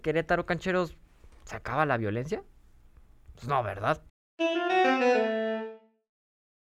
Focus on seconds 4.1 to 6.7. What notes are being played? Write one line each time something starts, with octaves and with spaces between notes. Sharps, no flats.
E4
F4
F#4
C4
B3
A3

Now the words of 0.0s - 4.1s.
Querétaro, cancheros, ¿se acaba la violencia? Pues no, ¿verdad?